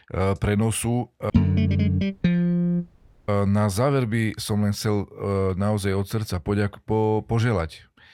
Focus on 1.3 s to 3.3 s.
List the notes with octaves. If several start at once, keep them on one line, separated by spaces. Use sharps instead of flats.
F#2 D3 A#3
A3
G3
G#3
G3
F3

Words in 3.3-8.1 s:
Na záver by som len chcel e, naozaj od srdca poďak, po, poželať